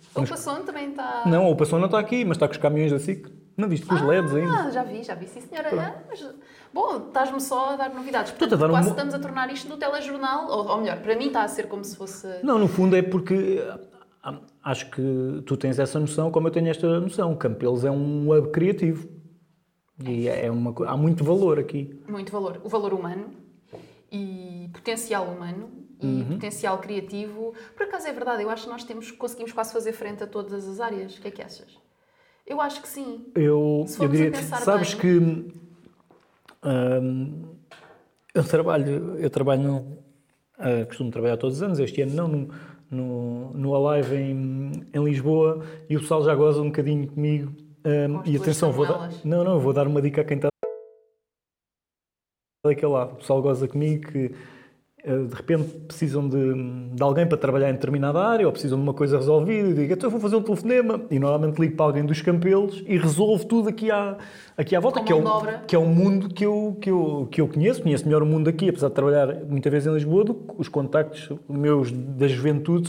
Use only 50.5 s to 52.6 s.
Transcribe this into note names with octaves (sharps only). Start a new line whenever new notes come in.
A4 B4 E5